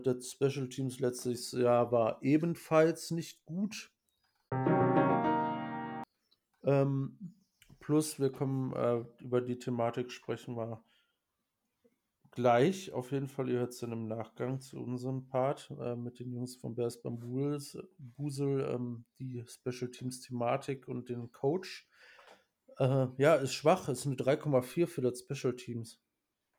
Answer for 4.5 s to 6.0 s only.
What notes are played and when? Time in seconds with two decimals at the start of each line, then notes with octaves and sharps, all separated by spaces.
4.52 C3
4.66 D#3 F#3 C#4
4.80 C3
4.96 D#3 F#3 C#4
5.09 A#3
5.24 D#4 A#4